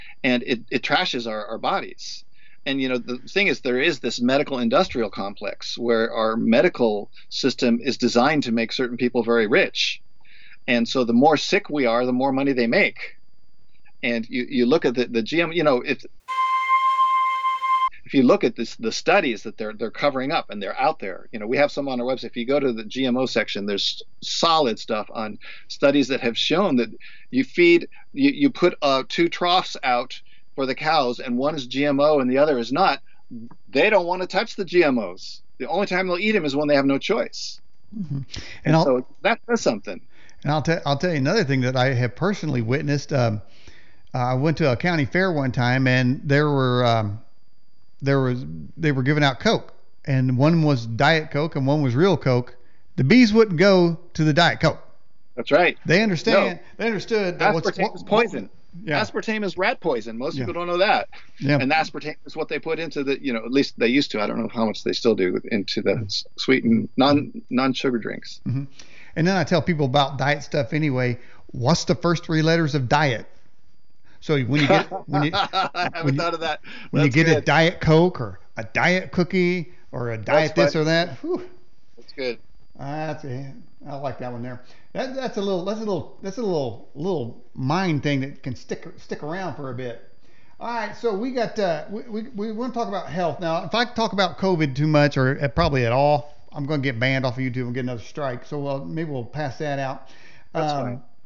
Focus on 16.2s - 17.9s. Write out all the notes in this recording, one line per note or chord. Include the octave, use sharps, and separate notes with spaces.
C6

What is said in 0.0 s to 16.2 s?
and it, it trashes our, our bodies and you know the thing is there is this medical industrial complex where our medical system is designed to make certain people very rich. And so the more sick we are the more money they make. And you, you look at the, the gm you know if